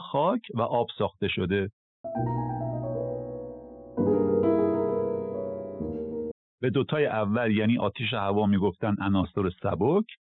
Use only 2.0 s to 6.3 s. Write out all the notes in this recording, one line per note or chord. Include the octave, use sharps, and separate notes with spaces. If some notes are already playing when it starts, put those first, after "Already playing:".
E5
B1 B2 A#3 G5
A#5
G#5
G5
E5
D#5
C#5
B4
G2 D#3 A#3 B4
G#4
A#4
A#4
E4
G#4
A#4
B4
C#5
D#2 D#3 A#3 A#4
A#4
A#4